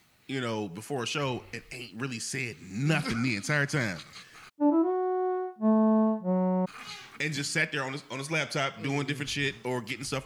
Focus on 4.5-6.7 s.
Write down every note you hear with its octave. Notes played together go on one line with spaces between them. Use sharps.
D4
E4
F#4
A3
F#3